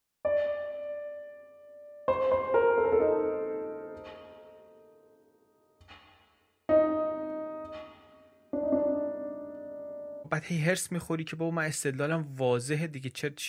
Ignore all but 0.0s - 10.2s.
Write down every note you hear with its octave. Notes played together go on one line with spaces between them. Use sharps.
D5
C5
C5
A#4
A4
A#4
A4
D#4
D#4
D4
D#4
D4